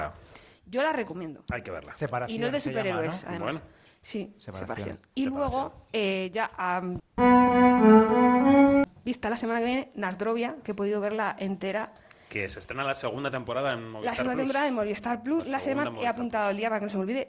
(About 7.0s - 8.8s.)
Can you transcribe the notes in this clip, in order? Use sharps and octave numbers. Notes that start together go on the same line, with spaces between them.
B3
B3
A3
B3
C#4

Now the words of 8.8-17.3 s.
vista la semana que viene, Nasdrovia, que he podido verla entera. Que se estrena la segunda temporada en Movistar la segunda Plus. temporada de Movistar Plus. La, segunda semana he Movistar apuntado el día para que no se me olvide.